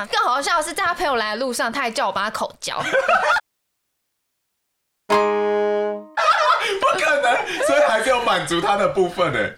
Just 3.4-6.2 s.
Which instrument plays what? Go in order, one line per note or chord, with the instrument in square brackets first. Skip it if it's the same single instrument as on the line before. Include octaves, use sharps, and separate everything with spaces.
[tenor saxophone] G#3 [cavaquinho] D#4 C6 D6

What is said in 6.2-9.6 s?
不可能，所以还是有满足他的部分哎。